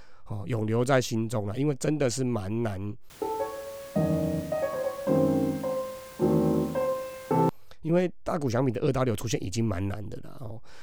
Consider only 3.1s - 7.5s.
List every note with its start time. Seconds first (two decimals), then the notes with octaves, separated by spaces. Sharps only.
3.22 A4
3.40 C#5
3.95 F#1 E2 D#3 D#5
4.52 D#5
4.62 C#5
4.73 C5
4.84 C#5
5.07 F#2 D#3 G#3 C4 C5
5.63 C5
6.19 E2 D#3 F#3 A3 C4
6.75 C5
7.31 C3 E3 C4 A4